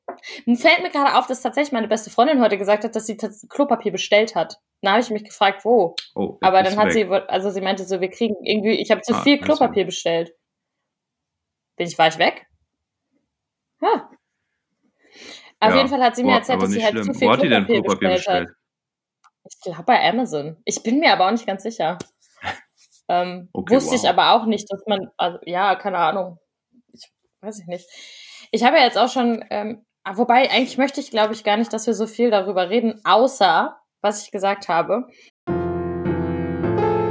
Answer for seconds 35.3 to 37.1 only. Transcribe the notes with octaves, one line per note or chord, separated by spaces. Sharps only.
F2 C3 E3 F4
F2 C3 E3
A2 F3
G#4
A4